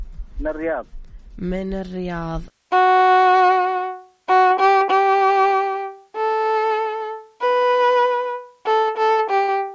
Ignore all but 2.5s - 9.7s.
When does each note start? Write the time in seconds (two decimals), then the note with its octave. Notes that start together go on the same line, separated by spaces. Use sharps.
2.72 F#4
4.28 F#4
4.59 G4
4.91 G4
6.16 A4
7.41 B4
8.66 A4
8.98 A4
9.30 G4